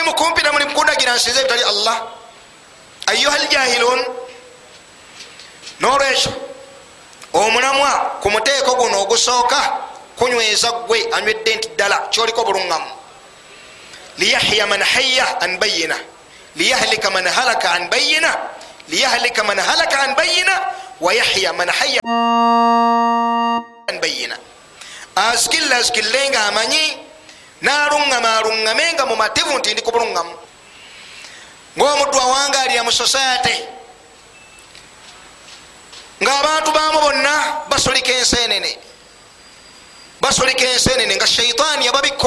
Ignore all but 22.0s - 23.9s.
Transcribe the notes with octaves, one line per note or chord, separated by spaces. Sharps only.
A#3 A#5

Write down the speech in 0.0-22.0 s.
mukumpira muli mukundagira nsinze ebitali allah ayuha ljahilun nolwekyo omulamwa ku muteeko guno ogusooka kunyweza gwe anywedde nti ddala kyoliko buluŋŋamu liyahya man haya an bayina liyahlika man halaka an bayina liyahlika man halaka an bayina wayahya man haya